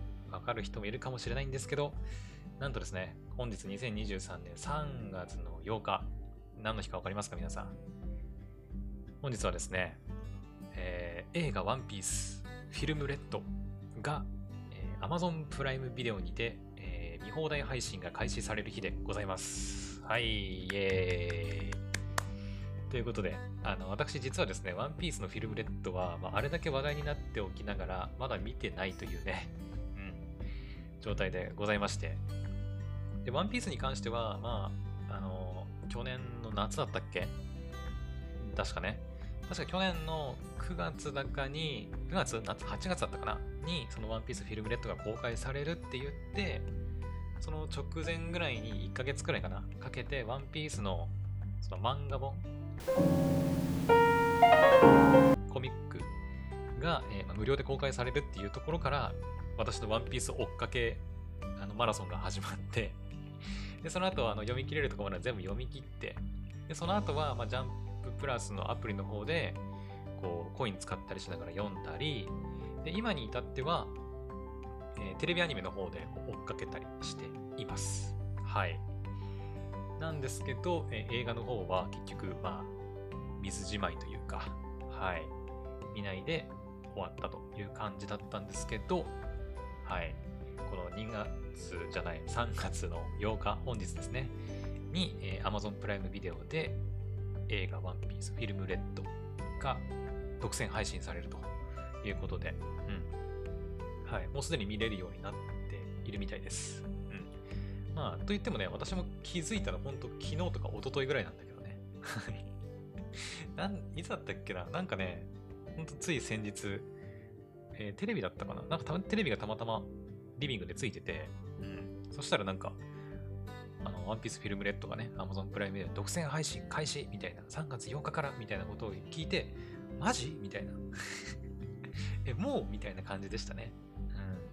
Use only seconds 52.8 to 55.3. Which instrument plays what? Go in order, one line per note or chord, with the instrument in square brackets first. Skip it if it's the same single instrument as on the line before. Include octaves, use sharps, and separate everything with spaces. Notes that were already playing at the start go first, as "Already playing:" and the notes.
[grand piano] C5
F#1 F2 D#3 C#5
A#4
F5
D#5
C#5
C5
D#2 C#3 G#3 A#4
C5